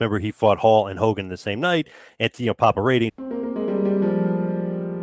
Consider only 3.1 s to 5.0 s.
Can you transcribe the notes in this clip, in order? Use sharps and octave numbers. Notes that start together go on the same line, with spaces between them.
C4
A#3
A#3
G#3
G3
G3
F3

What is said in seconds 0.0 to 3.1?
remember he fought Hall and Hogan the same night and you know pop a rating,